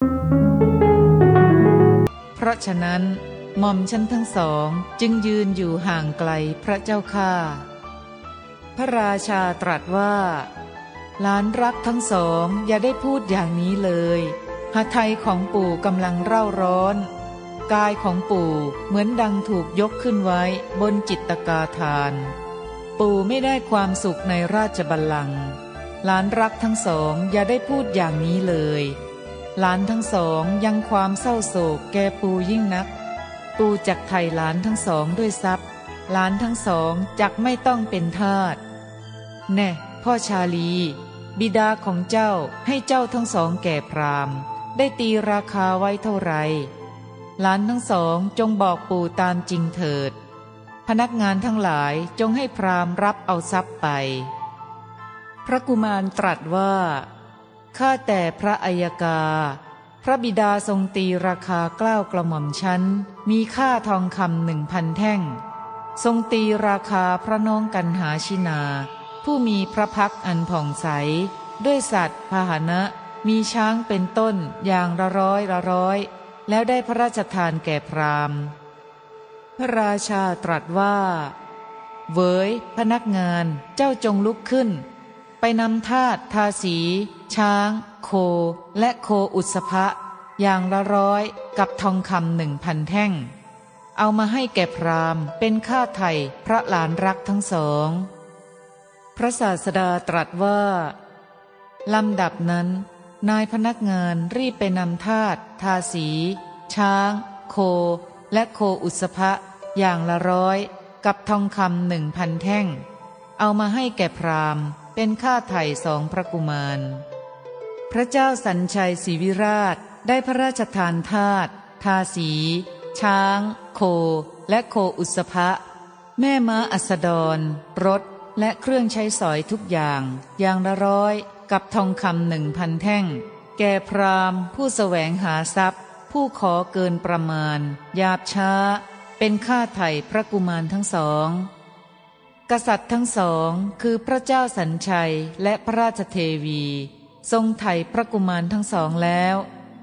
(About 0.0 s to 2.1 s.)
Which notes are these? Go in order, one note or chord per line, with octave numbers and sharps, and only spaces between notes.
E2 C4
D#3
C#4
G#3
E2 A4
E2 G#4
D#3
A2 F#4
F#4
F#3
E4
A3
G#4
A2 F#4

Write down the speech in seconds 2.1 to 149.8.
เพราะฉะนั้นหม่อมชั้นทั้งสองจึงยืนอยู่ห่างไกลพระเจ้าข้าพระราชาตรัสว่าหลานรักทั้งสองอย่าได้พูดอย่างนี้เลยหาไทยของปู่กำลังเร่าร้อนกายของปู่เหมือนดังถูกยกขึ้นไว้บนจิตตกาทานปู่ไม่ได้ความสุขในราชบัลลังก์หลานรักทั้งสองอย่าได้พูดอย่างนี้เลยหลานทั้งสองยังความเศร้าโศกแก่ปู่ยิ่งนักปู่จักไถ่หลานทั้งสองด้วยทรัพย์หลานทั้งสองจักไม่ต้องเป็นทาสแน่พ่อชาลีบิดาของเจ้าให้เจ้าทั้งสองแก่พรามได้ตีราคาไว้เท่าไหร่หลานทั้งสองจงบอกปู่ตามจริงเถิดพนักงานทั้งหลายจงให้พรามรับเอาทรัพย์ไปพระกุมารตรัสว่าข้าแต่พระอัยกาพระบิดาทรงตีราคากล้าวกระหม่อมชั้นมีค่าทองคำหนึ่งพันแท่งทรงตีราคาพระน้องกันหาชินาผู้มีพระพักอันผ่องใสด้วยสัตว์พาหนะมีช้างเป็นต้นอย่างละร้อยละร้อยแล้วได้พระราชทานแก่พราหมณ์พระราชาตรัสว่าเวยพนักงานเจ้าจงลุกขึ้นไปนำทาตทาสีช้างโคและโคอุสภะอย่างละร้อยกับทองคำหนึ่งพันแท่งเอามาให้แก่พรามเป็นค่าไถ่พระหลานรักทั้งสองพระศาสดาตรัสว่าลำดับนั้นนายพนักงานรีบไปนำทาตทาสีช้างโคและโคอุสภะอย่างละร้อยกับทองคำหนึ่งพันแท่งเอามาให้แก่พรามเป็นค่าไถ่สองพระกุมารพระเจ้าสัญชัยศรีวิราชได้พระราชทานทาตทาสีช้างโคและโคอุสภะแม่ม้าอัสดรรถและเครื่องใช้สอยทุกอย่างอย่างละร้อยกับทองคำหนึ่งพันแท่งแก่พรามผู้แสวงหาทรัพย์ ผู้ขอเกินประมาณยาบช้าเป็นค่าไถ่พระกุมารทั้งสองกษัตริย์ทั้งสองคือพระเจ้าสัญชัยและพระราชเทวีทรงไถ่พระกุมารทั้งสองแล้ว